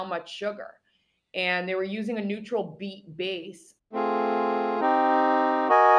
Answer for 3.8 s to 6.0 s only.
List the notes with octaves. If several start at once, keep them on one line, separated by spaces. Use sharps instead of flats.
A3 C4 F4 G#4
C4 D#4 G4
F#4 A#4 D#5 G#5